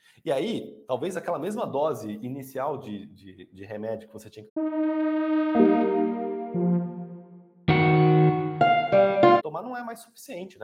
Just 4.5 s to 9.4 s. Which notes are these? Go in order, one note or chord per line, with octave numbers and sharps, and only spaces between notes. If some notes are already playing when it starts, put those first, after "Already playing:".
D#4
G3 A#3
F3
D#3 F#4
F5
G3
F4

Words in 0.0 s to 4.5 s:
E aí, talvez aquela mesma dose inicial de, de, de remédio que você tinha que